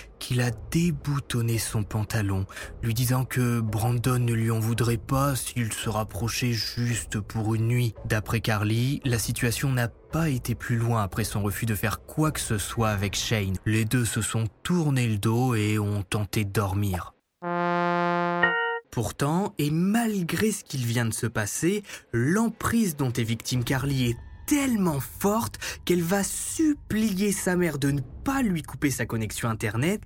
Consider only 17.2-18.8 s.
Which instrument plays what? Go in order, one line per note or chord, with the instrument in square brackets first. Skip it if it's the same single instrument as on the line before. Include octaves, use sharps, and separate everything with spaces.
[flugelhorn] F3
[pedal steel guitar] A#4 F#5 A#5